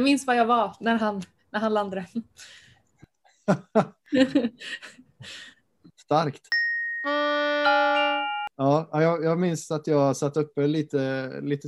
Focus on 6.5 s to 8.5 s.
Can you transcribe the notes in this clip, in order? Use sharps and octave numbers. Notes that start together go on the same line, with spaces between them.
A#6
D4
G#5 F6 F#7
D7 F7